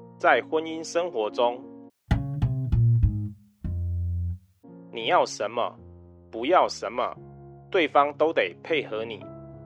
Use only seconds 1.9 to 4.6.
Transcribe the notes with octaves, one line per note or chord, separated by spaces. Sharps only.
C#3
C3
A#2
G#2
F2